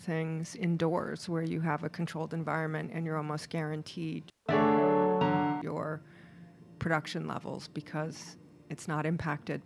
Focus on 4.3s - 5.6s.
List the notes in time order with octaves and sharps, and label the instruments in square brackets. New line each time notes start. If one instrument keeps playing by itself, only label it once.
[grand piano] D3 D4 C#5 [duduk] A3 [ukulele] G#4 D5 E5 [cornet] A4
[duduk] F#3
[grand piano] D3 [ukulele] A#5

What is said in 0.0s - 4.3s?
things indoors where you have a controlled environment and you're almost guaranteed